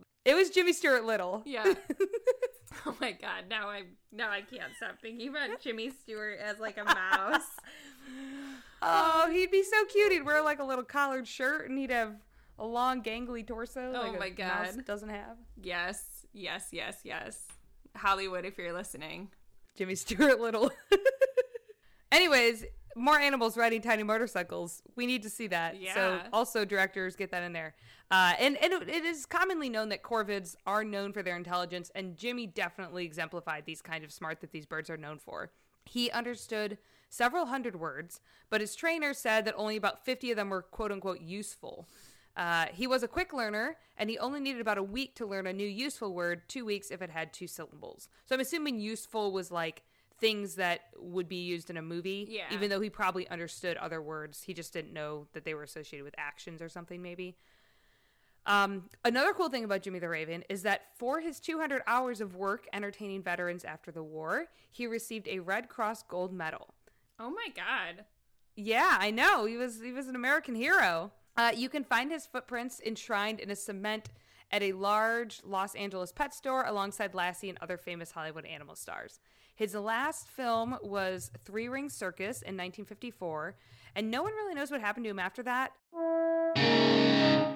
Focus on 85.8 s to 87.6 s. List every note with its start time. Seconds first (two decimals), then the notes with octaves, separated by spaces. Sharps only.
85.95 E4
86.56 G#2 C#3 A#3
87.20 D#4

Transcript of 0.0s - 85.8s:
It was Jimmy Stewart Little. Yeah. oh my god! Now I now I can't stop thinking about Jimmy Stewart as like a mouse. Oh, he'd be so cute. He'd wear like a little collared shirt and he'd have a long gangly torso. Oh like my God. doesn't have. yes, yes, yes, yes. Hollywood, if you're listening. Jimmy Stewart Little. Anyways, more animals riding tiny motorcycles. We need to see that. Yeah. So also directors get that in there. Uh, and and it, it is commonly known that corvids are known for their intelligence, and Jimmy definitely exemplified these kind of smart that these birds are known for. He understood several hundred words, but his trainer said that only about 50 of them were quote unquote useful. Uh, he was a quick learner, and he only needed about a week to learn a new useful word, two weeks if it had two syllables. So I'm assuming useful was like things that would be used in a movie, Yeah. even though he probably understood other words. He just didn't know that they were associated with actions or something, maybe. Um, another cool thing about Jimmy the Raven is that for his 200 hours of work entertaining veterans after the war, he received a Red Cross Gold Medal. Oh my god. Yeah, I know. He was he was an American hero. Uh, you can find his footprints enshrined in a cement at a large Los Angeles pet store alongside Lassie and other famous Hollywood animal stars. His last film was Three Ring Circus in 1954, and no one really knows what happened to him after that.